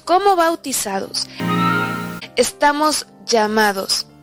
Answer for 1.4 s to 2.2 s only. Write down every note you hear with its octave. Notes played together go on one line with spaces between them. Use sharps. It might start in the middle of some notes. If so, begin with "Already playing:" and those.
Already playing: A#2 F3 G#3 C4 D#4
D#6
E6
F6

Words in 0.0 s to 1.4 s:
como bautizados